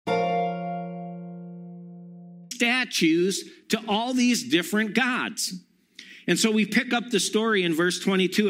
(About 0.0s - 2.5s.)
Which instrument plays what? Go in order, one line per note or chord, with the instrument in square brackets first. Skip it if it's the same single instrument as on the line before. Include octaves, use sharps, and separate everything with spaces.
[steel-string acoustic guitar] F3 A#4 C#5 F5 A#5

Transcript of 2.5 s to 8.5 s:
statues to all these different gods. And so we pick up the story in verse 22.